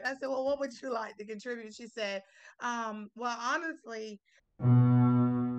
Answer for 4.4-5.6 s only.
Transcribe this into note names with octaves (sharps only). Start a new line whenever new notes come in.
B2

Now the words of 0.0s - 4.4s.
I said, Well, what would you like to contribute? She said, um, Well, honestly,